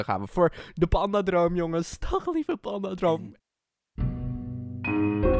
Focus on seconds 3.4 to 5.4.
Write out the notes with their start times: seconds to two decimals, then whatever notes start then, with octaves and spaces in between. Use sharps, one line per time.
3.98 G2 B2
4.84 G#2 D#7
5.23 D#1 F2 C4 F#4 C5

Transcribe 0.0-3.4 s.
Dan gaan we voor de Panda Droom, jongens. Dag, lieve Panda Droom.